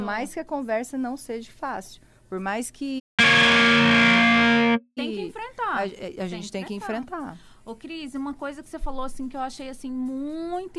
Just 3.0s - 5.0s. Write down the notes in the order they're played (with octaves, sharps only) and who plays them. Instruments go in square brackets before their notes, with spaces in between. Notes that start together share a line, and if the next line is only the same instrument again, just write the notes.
[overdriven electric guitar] A#3 C#5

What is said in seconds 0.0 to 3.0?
Show. mais que a conversa não seja fácil. Por mais que...